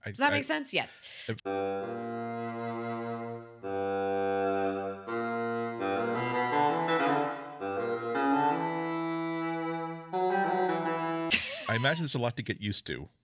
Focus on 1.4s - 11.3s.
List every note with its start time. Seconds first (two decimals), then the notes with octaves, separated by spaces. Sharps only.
1.45 G2
1.82 A#2
3.63 G2
5.07 A#2
5.79 G2
5.97 A#2
6.15 B2
6.33 B2
6.51 D3
6.70 E3
6.88 E3
6.99 C#3
7.06 D3
7.60 G2
7.78 A#2
7.96 A#2
8.14 C#3
8.33 D3
8.51 E3
10.13 F#3
10.31 G3
10.44 E3
10.49 F#3
10.68 E3
10.85 E3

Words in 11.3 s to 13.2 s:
I imagine there's a lot to get used to